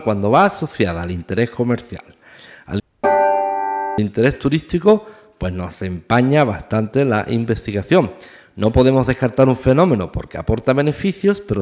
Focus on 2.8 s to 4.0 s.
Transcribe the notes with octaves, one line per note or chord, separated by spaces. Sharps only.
D4 G4